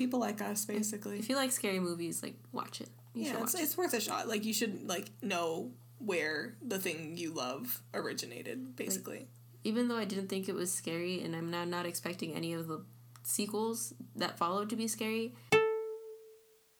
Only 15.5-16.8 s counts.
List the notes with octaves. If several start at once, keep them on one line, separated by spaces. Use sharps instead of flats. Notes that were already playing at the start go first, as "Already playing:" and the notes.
A4